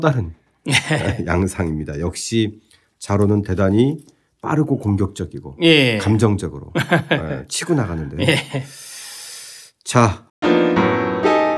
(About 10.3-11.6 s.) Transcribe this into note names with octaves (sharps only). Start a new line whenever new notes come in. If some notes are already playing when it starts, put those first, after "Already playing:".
F3 A#3 B3 D4 D#4 F4
F#2 A2 B3
D#4 G4 A4 D#5 G#5